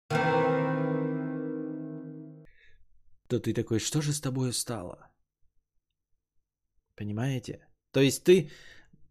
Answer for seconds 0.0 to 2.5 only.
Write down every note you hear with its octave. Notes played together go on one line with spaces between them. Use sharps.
D#3 E3 C4